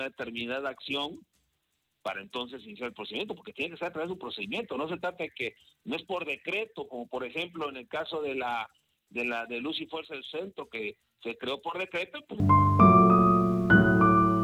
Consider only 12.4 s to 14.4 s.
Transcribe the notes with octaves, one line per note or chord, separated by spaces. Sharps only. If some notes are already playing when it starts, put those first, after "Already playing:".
Already playing: G2 D3 A3
C6
A#2 F#3 A3 D6
D#6
A2 F#3 A3 F#6
D6